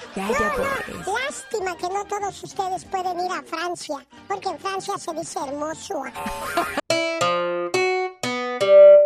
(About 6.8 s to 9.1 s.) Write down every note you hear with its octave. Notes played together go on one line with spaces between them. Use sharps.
E4
F3
F#4
B3
G3